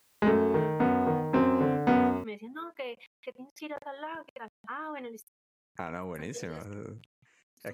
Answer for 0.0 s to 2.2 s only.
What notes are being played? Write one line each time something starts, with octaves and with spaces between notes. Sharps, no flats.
G#3
F#2 A3
D#3
F#2 B3
D#3
F#2 C4
D3
F#2 B3